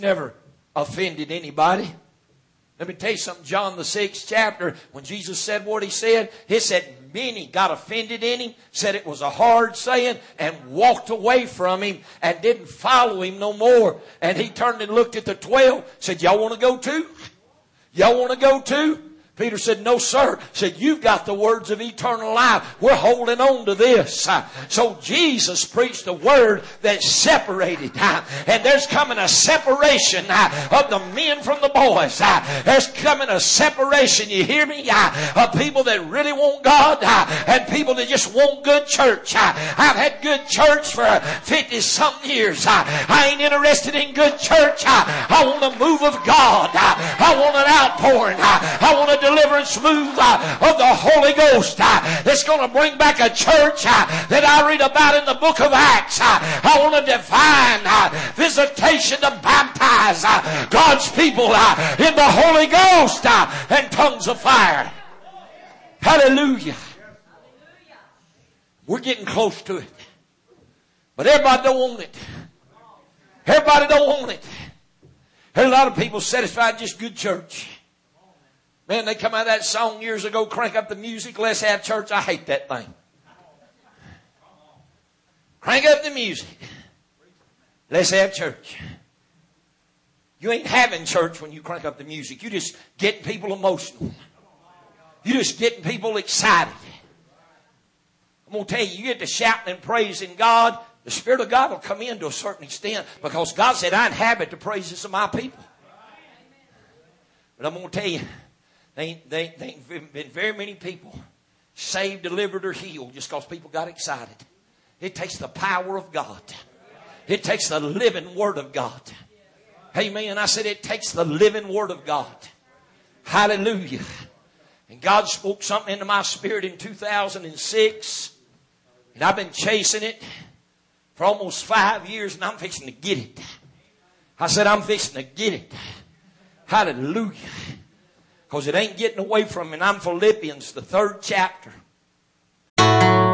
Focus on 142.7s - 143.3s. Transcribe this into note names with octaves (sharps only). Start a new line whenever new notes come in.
A2 F#4
F#3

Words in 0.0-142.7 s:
never offended anybody. Let me tell you something. John the sixth chapter, when Jesus said what he said, he said many got offended in him, said it was a hard saying, and walked away from him and didn't follow him no more. And he turned and looked at the twelve, said, y'all want to go too? Y'all want to go too? Peter said, no sir. Said, you've got the words of eternal life. We're holding on to this. Uh, so Jesus preached a word that separated. Uh, and there's coming a separation uh, of the men from the boys. There's coming a separation, you hear me? Of people that really want God and people that just want good church. I've had good church for 50 something years. I ain't interested in good church. I want a move of God. I want an outpouring. I want a deliverance move uh, of the Holy Ghost uh, that's going to bring back a church uh, that I read about in the book of Acts. I want a divine visitation to baptize God's people in the Holy Ghost and tongues of fire. Hallelujah. We're getting close to it. But everybody don't want it. Everybody don't want it. A lot of people satisfied just good church. Man, they come out of that song years ago, crank up the music, let's have church. I hate that thing. Crank up the music. Let's have church. You ain't having church when you crank up the music. You just getting people emotional. You just getting people excited. I'm to tell you, you get to shouting and praising God, the Spirit of God will come in to a certain extent because God said, I inhabit the praises of my people. But I'm to tell you, they they, they ain't been very many people saved, delivered, or healed just because people got excited. It takes the power of God. It takes the living Word of God. Amen. I said it takes the living Word of God. Hallelujah. And God spoke something into my spirit in 2006. And I've been chasing it for almost five years and I'm fixing to get it. I said, I'm fixing to get it. Hallelujah. Because it ain't getting away from me. And I'm Philippians, the third chapter.